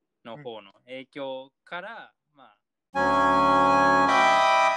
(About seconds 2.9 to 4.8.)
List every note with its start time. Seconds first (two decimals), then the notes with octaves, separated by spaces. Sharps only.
2.95 D2 F#3 C#4 G#5
4.08 D#5 E5 G5 B5 D6 D#6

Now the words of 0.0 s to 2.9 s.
の方の影響から、まあ、や